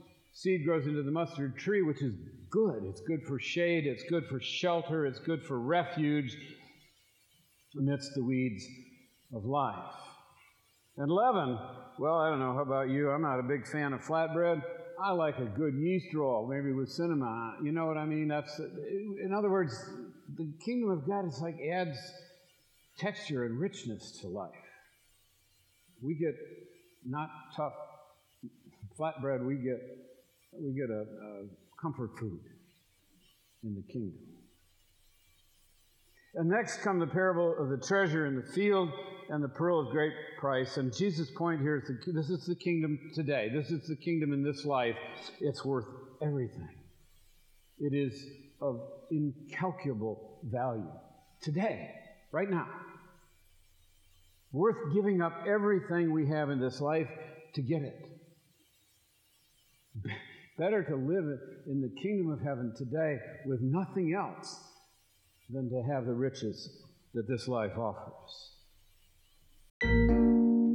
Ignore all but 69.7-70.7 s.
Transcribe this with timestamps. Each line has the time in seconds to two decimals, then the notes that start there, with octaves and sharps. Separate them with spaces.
69.81 A1 A#3 A#4 B6
70.09 A#3 D4 F#4